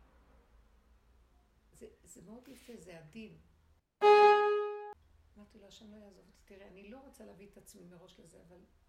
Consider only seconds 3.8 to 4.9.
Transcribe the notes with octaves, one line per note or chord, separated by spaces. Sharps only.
G#4